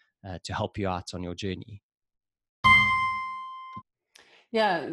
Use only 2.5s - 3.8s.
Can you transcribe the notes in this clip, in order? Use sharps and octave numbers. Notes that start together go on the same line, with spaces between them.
C6